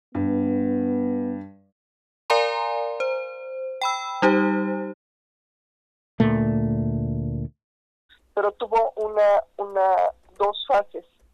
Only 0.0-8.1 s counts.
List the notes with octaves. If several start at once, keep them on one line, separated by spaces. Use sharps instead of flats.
G2 B3
A#4 D5 F5 G#5 A#5 C6
C5
G5 B5 E6
G3 D#4 G4 C5
D2 A#2 A3